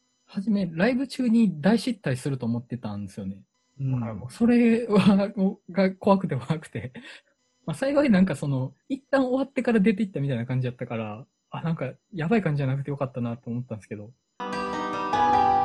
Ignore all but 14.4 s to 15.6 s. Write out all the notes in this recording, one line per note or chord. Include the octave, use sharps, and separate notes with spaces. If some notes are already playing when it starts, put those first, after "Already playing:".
Already playing: G3 B3 D#4
G4
D#4
G3
B3 G#5
G4 G5